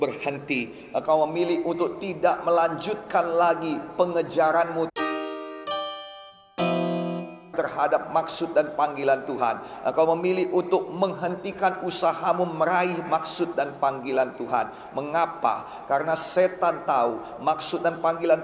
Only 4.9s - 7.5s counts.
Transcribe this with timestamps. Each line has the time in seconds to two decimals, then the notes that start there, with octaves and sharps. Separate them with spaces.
4.96 D#4 G4 A#4
5.67 D5 G5
6.58 B2 F3 E4 B4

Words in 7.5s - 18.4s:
terhadap maksud dan panggilan Tuhan, engkau memilih untuk menghentikan usahamu meraih maksud dan panggilan Tuhan. Mengapa? Karena setan tahu maksud dan panggilan